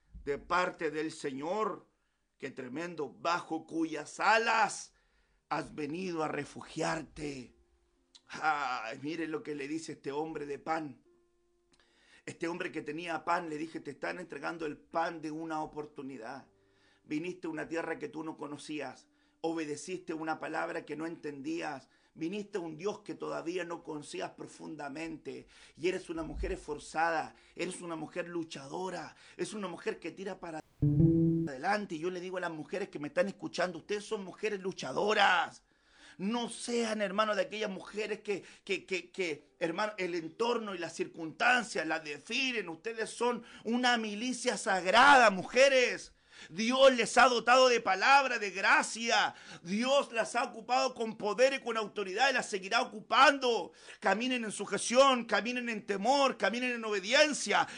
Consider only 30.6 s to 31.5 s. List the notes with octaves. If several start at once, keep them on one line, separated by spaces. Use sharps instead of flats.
D3
E3